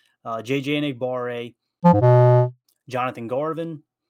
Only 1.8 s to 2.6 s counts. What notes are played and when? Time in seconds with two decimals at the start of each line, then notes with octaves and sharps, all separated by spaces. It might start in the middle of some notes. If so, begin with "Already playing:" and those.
1.85 F3
1.93 G#2
2.01 B2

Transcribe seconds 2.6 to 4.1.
Jonathan Garvin.